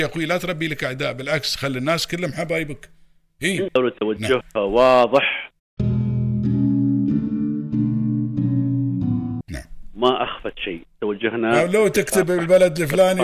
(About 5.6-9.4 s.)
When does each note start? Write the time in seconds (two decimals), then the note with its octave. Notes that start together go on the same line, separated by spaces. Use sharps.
5.79 E2 B2 G#3
6.43 B2 G#3 C#4
7.08 D3 A3 D4
7.72 B2 A3 D4
8.37 B2 F#3 C#4
9.01 A2 E3 B3